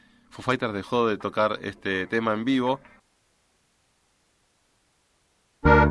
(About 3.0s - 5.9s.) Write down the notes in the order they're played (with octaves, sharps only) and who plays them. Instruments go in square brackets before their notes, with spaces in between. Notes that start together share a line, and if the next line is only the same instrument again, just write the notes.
[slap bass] D2 [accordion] D4 A#4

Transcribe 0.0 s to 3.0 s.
Foo Fighters dejó de tocar este tema en vivo,